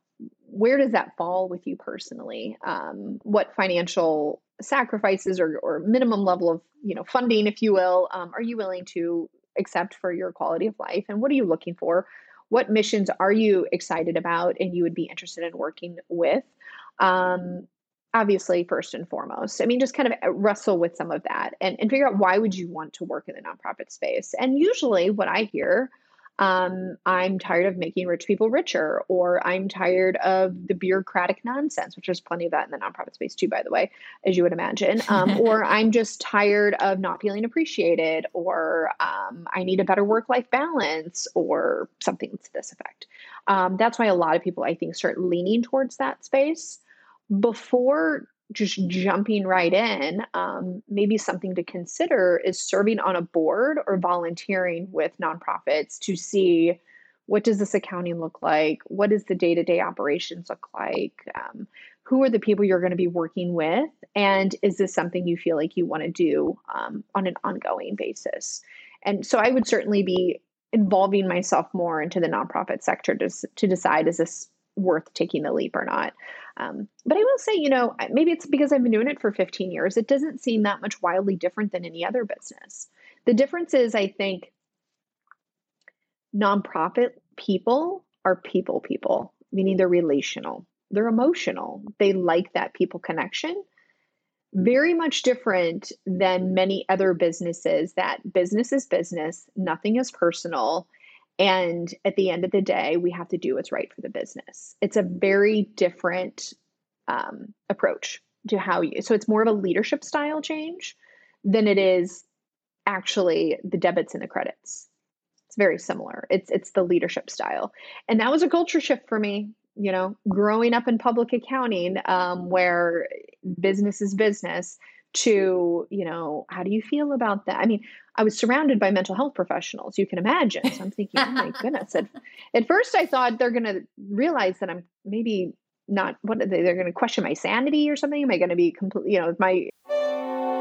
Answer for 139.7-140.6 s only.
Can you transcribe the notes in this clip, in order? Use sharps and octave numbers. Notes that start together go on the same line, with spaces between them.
C4 F#4 A4 D5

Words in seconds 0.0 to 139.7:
where does that fall with you personally? Um, what financial sacrifices or, or minimum level of you know funding, if you will, um, are you willing to accept for your quality of life? And what are you looking for? What missions are you excited about and you would be interested in working with? Um, obviously, first and foremost. I mean, just kind of uh, wrestle with some of that and, and figure out why would you want to work in the nonprofit space. And usually, what I hear um, I'm tired of making rich people richer, or I'm tired of the bureaucratic nonsense, which there's plenty of that in the nonprofit space too, by the way, as you would imagine. Um, or I'm just tired of not feeling appreciated, or um, I need a better work life balance, or something to this effect. Um, that's why a lot of people, I think, start leaning towards that space before just jumping right in, um, maybe something to consider is serving on a board or volunteering with nonprofits to see what does this accounting look like? What does the day-to-day operations look like? Um, who are the people you're going to be working with? And is this something you feel like you want to do um, on an ongoing basis? And so i would certainly be involving myself more into the nonprofit sector to, to decide is this worth taking the leap or not. Um, but I will say, you know, maybe it's because I've been doing it for 15 years. It doesn't seem that much wildly different than any other business. The difference is, I think, nonprofit people are people people, meaning they're relational, they're emotional, they like that people connection. Very much different than many other businesses that business is business, nothing is personal and at the end of the day, we have to do what's right for the business. It's a very different um, approach to how you, so it's more of a leadership style change than it is actually the debits and the credits. It's very similar. It's it's the leadership style, and that was a culture shift for me. You know, growing up in public accounting, um, where business is business, to you know how do you feel about that? I mean i was surrounded by mental health professionals you can imagine. So i'm thinking oh my goodness. At, at first i thought they're going to realize that i'm maybe not what are they they're going to question my sanity or something. Am i going to be completely you know my